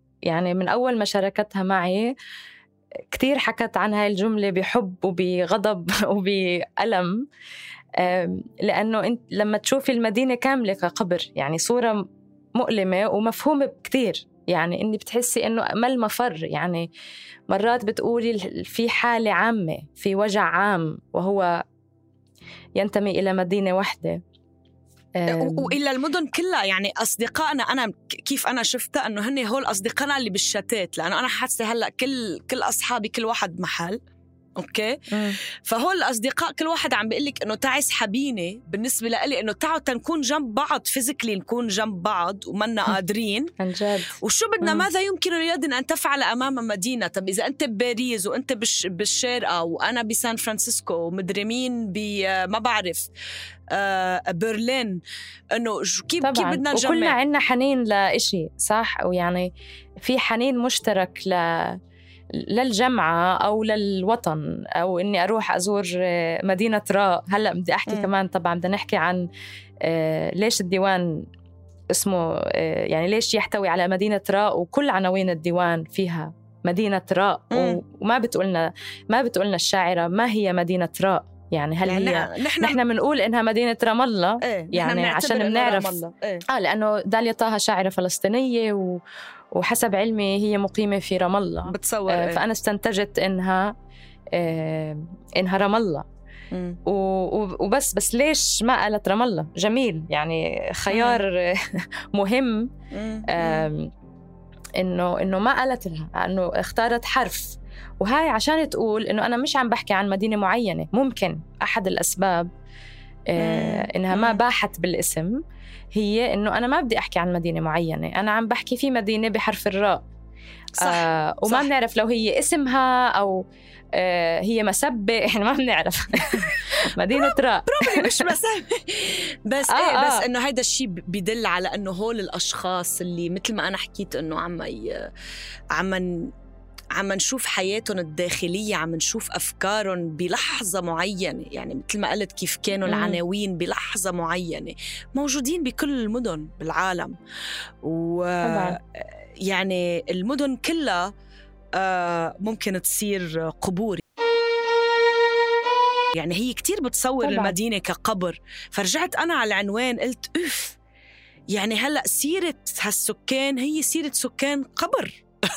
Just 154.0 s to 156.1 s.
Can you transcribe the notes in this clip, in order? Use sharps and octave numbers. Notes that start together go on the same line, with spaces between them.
A#4
A#4
B4